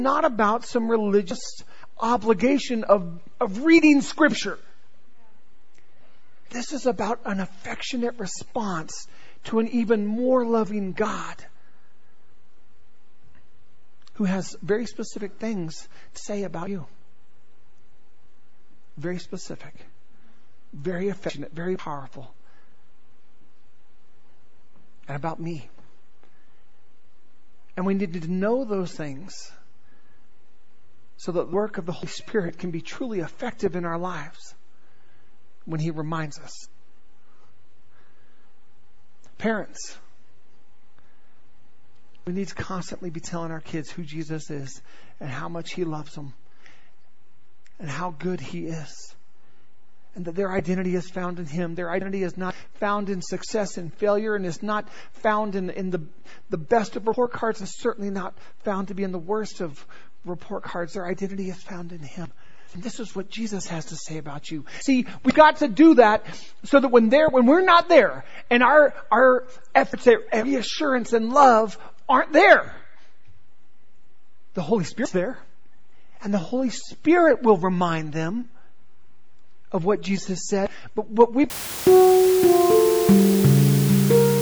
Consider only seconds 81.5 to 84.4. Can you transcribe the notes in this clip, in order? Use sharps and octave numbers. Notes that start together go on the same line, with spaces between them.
F#4
F4
A4
G3
C#3
G3
A#4